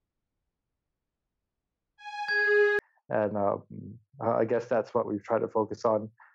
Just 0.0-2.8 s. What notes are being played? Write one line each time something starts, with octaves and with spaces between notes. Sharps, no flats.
G#5
G#4 G#6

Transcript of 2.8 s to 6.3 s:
And um, I guess that's what we've tried to focus on